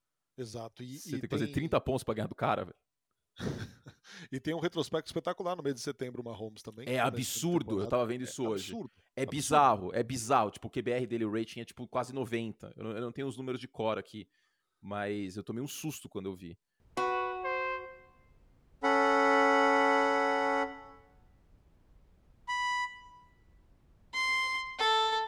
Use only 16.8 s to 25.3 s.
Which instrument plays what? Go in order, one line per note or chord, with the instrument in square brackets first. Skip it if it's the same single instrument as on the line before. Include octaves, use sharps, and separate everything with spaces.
[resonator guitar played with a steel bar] F#4 [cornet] B4
[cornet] C5
[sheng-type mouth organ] C#4 A4 F#5 B5
B5
[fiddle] C6
A4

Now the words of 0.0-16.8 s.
Exato. E, Você e tem que fazer 30 pontos pra ganhar do cara, velho. E tem um retrospecto espetacular no mês de setembro, o Mahomes também. É a absurdo, eu tava vendo isso É hoje. absurdo. É Absurdo. bizarro, é bizarro. Tipo, o QBR dele, o rating é tipo quase 90. Eu não, eu não tenho os números de cor aqui, mas eu tomei um susto quando eu vi.